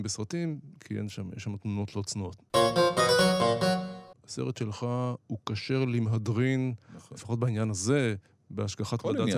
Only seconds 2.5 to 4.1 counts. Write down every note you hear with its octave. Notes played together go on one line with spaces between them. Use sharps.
A#2 C#5
F3
B2 D#5
B4
F#3 C#5
A#2
F#3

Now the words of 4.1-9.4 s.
הסרט שלך הוא כשר למהדרין, נכון. לפחות בעניין הזה, בהשגחת ועדת עניין.